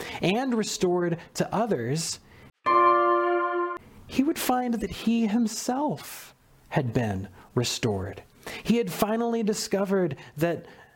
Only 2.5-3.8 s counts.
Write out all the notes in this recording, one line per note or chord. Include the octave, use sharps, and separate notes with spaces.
F4 D5 C6